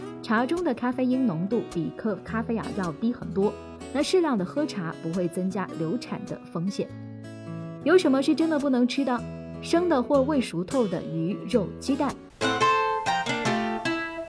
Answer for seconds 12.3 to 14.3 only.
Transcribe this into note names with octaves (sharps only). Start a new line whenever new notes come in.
A2 C4 F#4 F#5
A4 C5
F3 G5 A#5
A#3 D4
A3 F4 G4
E4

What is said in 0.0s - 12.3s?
茶中的咖啡因浓度比喝咖啡啊要低很多。那适量的喝茶不会增加流产的风险。有什么是真的不能吃的？生的或未熟透的鱼肉、鸡蛋，